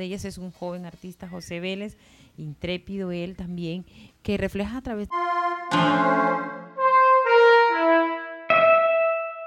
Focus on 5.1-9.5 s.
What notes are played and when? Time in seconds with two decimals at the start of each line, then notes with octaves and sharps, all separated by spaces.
5.11 F4 C6
5.71 F3 A3 C#4 D4 C5
6.79 C5
7.25 A#4
7.71 E4
8.50 E5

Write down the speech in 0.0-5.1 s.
de ellas es un joven artista, José Vélez, intrépido él también, que refleja a través